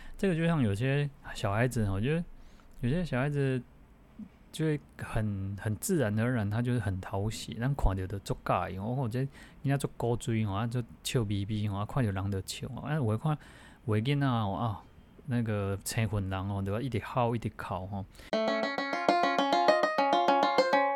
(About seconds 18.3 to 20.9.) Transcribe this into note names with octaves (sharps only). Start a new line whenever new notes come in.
A3
C#4
C#4
C#4
F4
F4
C#4
C#4
F4
D#5
D#5
C#4
F4
C#4
F4
C5
C#4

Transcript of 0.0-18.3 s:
这个就像有些小孩子，我觉得有些小孩子就会很很自然而然，他就是很讨喜。咱看到的足尬，我我这人家做高追哦，就笑眯眯哦，看到人就笑。哎，我看我囡仔啊，那个青粉人哦，对吧一直吼一直哭吼。